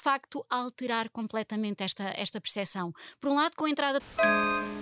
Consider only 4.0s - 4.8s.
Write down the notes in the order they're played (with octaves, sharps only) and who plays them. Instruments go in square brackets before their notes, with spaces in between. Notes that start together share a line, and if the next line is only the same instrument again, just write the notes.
[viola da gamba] G#3 D4 [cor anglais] C5 [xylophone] E5 G#6 [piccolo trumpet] D#6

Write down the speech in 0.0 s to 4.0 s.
facto a alterar completamente esta, esta percepção. Por um lado, com a entrada